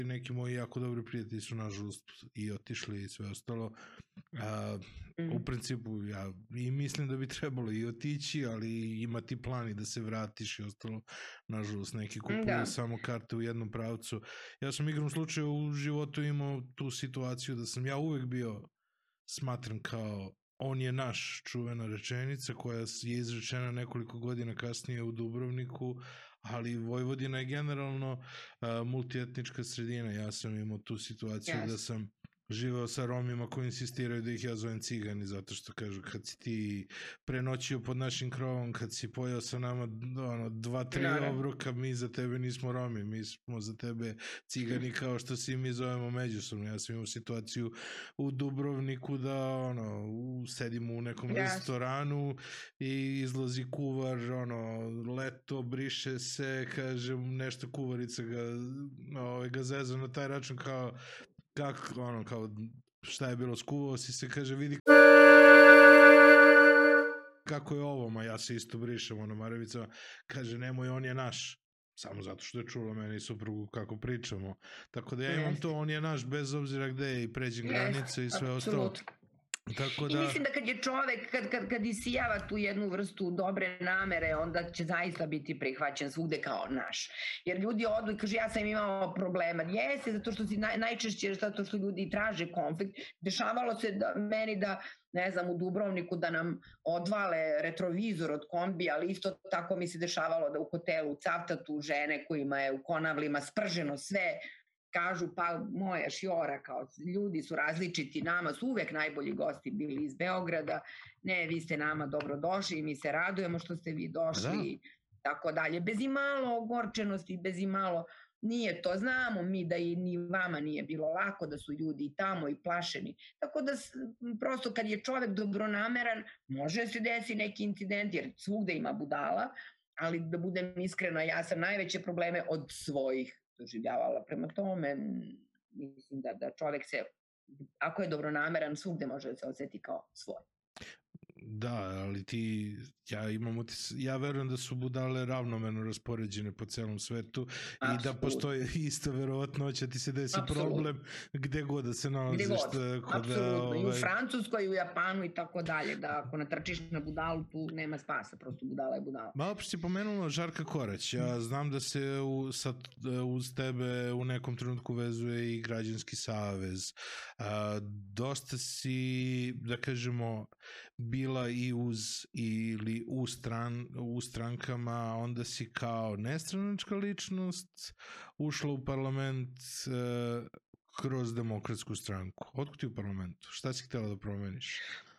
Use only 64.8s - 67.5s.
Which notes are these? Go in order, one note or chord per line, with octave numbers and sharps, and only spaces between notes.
D4 A#4 C#5 F#6